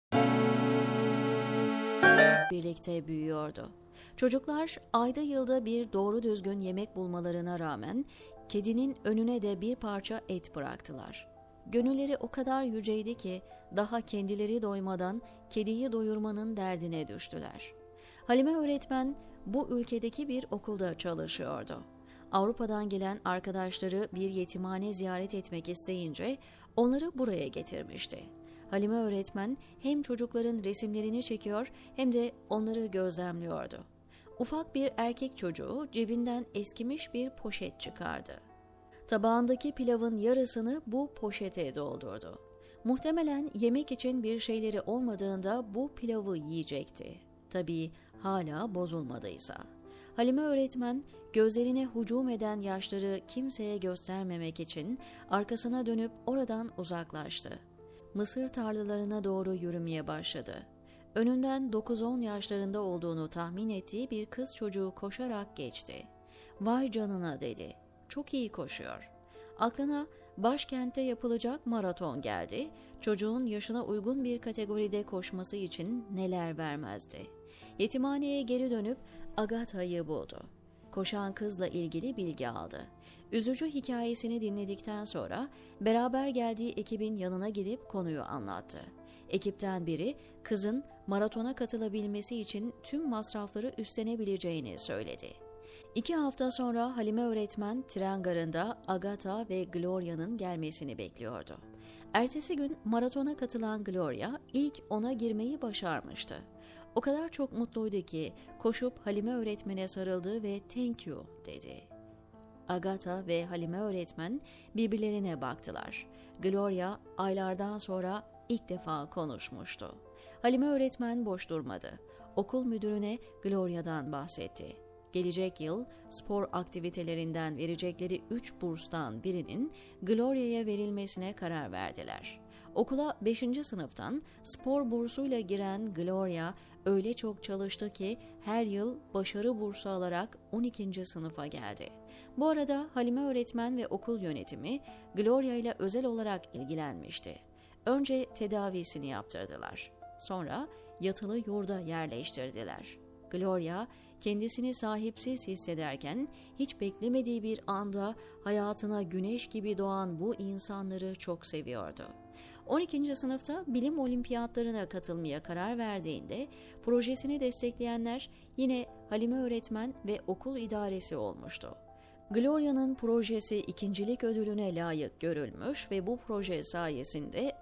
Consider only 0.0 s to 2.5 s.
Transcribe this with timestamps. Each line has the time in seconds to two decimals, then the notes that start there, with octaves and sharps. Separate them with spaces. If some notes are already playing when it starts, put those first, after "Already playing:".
0.12 B2 D3 A3 C#4 A4 F5
2.03 D#3 F#4 C#5 F5 G5
2.16 A#4 D5 D#5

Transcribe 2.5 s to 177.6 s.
birlikte büyüyordu. Çocuklar ayda yılda bir doğru düzgün yemek bulmalarına rağmen kedinin önüne de bir parça et bıraktılar. Gönülleri o kadar yüceydi ki daha kendileri doymadan kediyi doyurmanın derdine düştüler. Halime öğretmen bu ülkedeki bir okulda çalışıyordu. Avrupa'dan gelen arkadaşları bir yetimhane ziyaret etmek isteyince onları buraya getirmişti. Halime öğretmen hem çocukların resimlerini çekiyor hem de onları gözlemliyordu. Ufak bir erkek çocuğu cebinden eskimiş bir poşet çıkardı. Tabağındaki pilavın yarısını bu poşete doldurdu. Muhtemelen yemek için bir şeyleri olmadığında bu pilavı yiyecekti. Tabii hala bozulmadıysa. Halime öğretmen gözlerine hücum eden yaşları kimseye göstermemek için arkasına dönüp oradan uzaklaştı. Mısır tarlalarına doğru yürümeye başladı. Önünden 9-10 yaşlarında olduğunu tahmin ettiği bir kız çocuğu koşarak geçti. Vay canına dedi. Çok iyi koşuyor. Aklına başkentte yapılacak maraton geldi. Çocuğun yaşına uygun bir kategoride koşması için neler vermezdi. Yetimhaneye geri dönüp Agatha'yı buldu. Koşan kızla ilgili bilgi aldı. Üzücü hikayesini dinledikten sonra beraber geldiği ekibin yanına gidip konuyu anlattı. Ekipten biri kızın maratona katılabilmesi için tüm masrafları üstlenebileceğini söyledi. İki hafta sonra Halime öğretmen tren garında Agatha ve Gloria'nın gelmesini bekliyordu. Ertesi gün maratona katılan Gloria ilk ona girmeyi başarmıştı. O kadar çok mutluydu ki koşup Halime öğretmene sarıldı ve thank you dedi. Agatha ve Halime öğretmen birbirlerine baktılar. Gloria aylardan sonra ilk defa konuşmuştu. Halime öğretmen boş durmadı. Okul müdürüne Gloria'dan bahsetti. Gelecek yıl spor aktivitelerinden verecekleri 3 burstan birinin Gloria'ya verilmesine karar verdiler. Okula 5. sınıftan spor bursuyla giren Gloria öyle çok çalıştı ki her yıl başarı bursu alarak 12. sınıfa geldi. Bu arada Halime öğretmen ve okul yönetimi Gloria ile özel olarak ilgilenmişti. Önce tedavisini yaptırdılar. Sonra yatılı yurda yerleştirdiler. Gloria kendisini sahipsiz hissederken hiç beklemediği bir anda hayatına güneş gibi doğan bu insanları çok seviyordu. 12. sınıfta bilim olimpiyatlarına katılmaya karar verdiğinde projesini destekleyenler yine Halime öğretmen ve okul idaresi olmuştu. Gloria'nın projesi ikincilik ödülüne layık görülmüş ve bu proje sayesinde